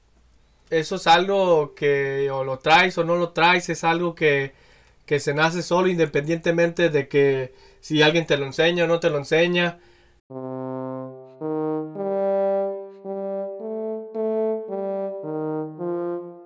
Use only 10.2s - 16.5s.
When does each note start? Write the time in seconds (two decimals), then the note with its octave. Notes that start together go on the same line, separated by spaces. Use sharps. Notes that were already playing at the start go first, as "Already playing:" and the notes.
10.31 C3
11.41 D#3
11.96 G3
13.05 G3
13.60 A3
14.15 A3
14.69 G3
15.24 D#3
15.79 F3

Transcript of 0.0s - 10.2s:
eso es algo que o lo traes o no lo traes, es algo que, que se nace solo independientemente de que si alguien te lo enseña o no te lo enseña.